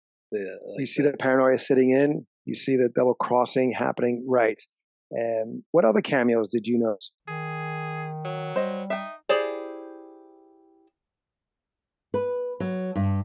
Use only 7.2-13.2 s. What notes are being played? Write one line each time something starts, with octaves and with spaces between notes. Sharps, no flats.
D#3 G#4
F#3
G3 C5 D#5
D#4 E5 G5
E4 G4 G#4 C5 D5
B4
F#3
G2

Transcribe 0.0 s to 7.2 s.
The like you see the paranoia sitting in. You see the double crossing happening. Right. And what other cameos did you notice?